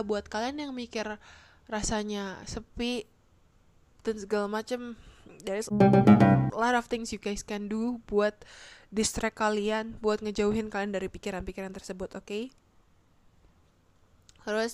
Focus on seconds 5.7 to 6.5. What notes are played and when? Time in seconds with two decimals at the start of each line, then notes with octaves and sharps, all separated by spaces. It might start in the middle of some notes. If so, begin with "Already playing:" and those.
Already playing: C2 G#3
5.80 C2 G3
5.93 G3
6.01 A#2
6.07 G#2
6.20 C2 G2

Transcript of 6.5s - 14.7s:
a lot of things you guys can do buat distract kalian buat ngejauhin kalian dari pikiran-pikiran tersebut oke okay? Terus